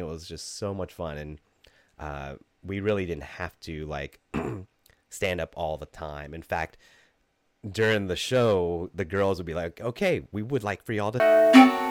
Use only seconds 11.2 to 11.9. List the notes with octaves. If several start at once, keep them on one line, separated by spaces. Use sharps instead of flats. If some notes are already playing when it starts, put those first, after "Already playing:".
Already playing: A3 D#4 F#4
C4 F#4 A#4 C#5 A5